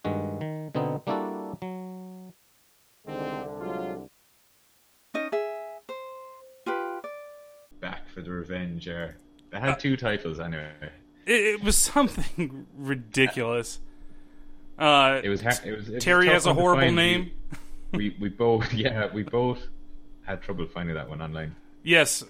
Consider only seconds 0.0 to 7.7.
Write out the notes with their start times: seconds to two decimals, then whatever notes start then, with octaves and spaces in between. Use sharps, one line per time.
0.04 G2 D#3 G#3 F#4
0.41 D#3
0.75 B2 D3 B3 C4 D#4
1.07 G3 A#3 D4 E4 F#4 A4
1.62 F#3
3.07 C2 D3 D#3 G#3 C4
3.60 F#3 G#3 F4
5.14 C#4 D#4 D#5
5.32 G#4 E5
5.89 C5
6.66 F4 G4 B4
7.04 D5